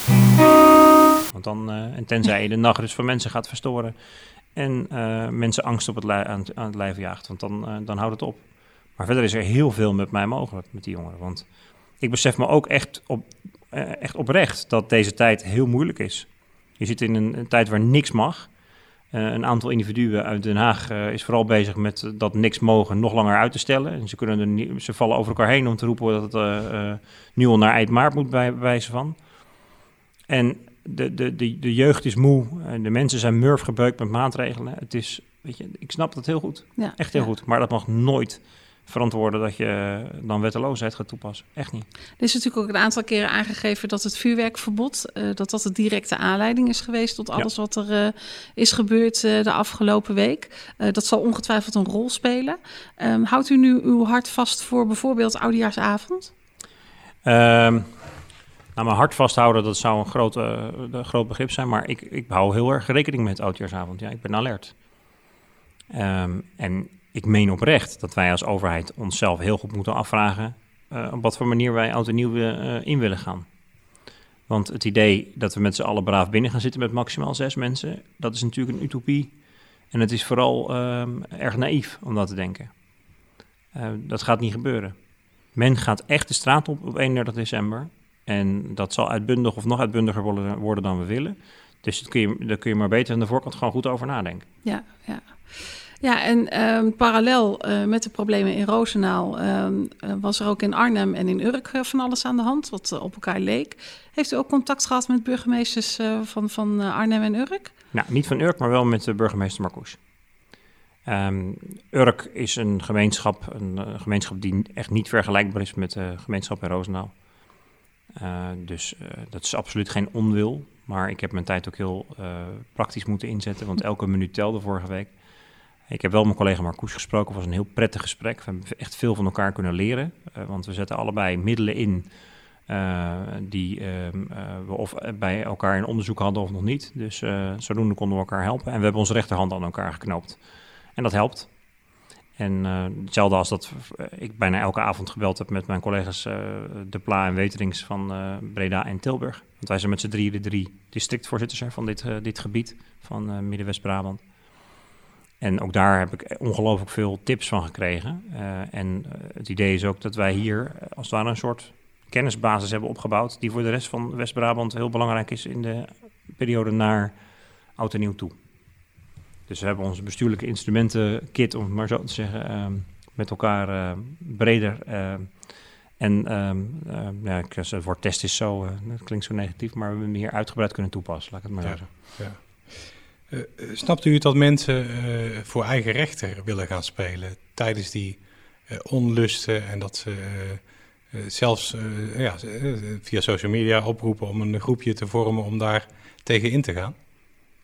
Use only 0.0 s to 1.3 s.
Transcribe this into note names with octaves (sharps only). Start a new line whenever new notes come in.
B2 G3
C#4 D#4 F#4 D#5